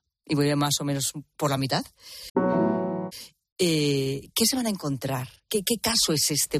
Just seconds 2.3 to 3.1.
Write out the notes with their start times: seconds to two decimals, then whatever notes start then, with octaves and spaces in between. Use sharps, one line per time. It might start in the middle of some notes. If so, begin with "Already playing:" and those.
2.36 B2 F#3
2.52 E3
2.58 A2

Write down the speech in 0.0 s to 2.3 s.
y voy más o menos por la mitad.